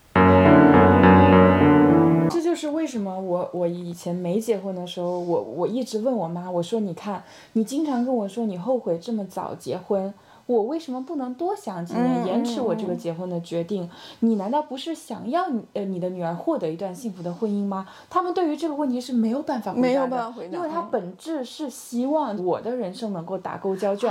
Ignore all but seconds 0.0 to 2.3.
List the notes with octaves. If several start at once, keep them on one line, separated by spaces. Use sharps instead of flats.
F#2 A#3 C#4
D3 C#4 E4
F#2 B3 D4
F#2 B3 D4
F#2 A#3 C#4
D3 B3 D4
E3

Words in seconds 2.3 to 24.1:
这就是为什么我我以前没结婚的时候，我我一直问我妈，我说你看，你经常跟我说你后悔这么早结婚，我为什么不能多想几年，嗯延迟我这个结婚的决定？你难道不是想要你呃你的女儿获得一段幸福的婚姻吗？他们对于这个问题是没有办法回答的，没有办法回答因为他本质是希望我的人生能够打勾交卷。